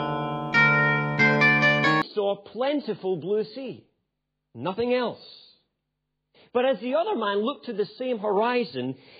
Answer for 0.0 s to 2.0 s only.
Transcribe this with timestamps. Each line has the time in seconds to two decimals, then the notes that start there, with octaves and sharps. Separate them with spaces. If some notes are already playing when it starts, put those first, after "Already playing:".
Already playing: D#2 D3
0.54 D2 D3 A#4
1.19 D2 D3 C5
1.41 D5
1.62 D5
1.84 D#3 C#5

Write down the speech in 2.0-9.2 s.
saw plentiful blue sea. Nothing else. But as the other man looked to the same horizon,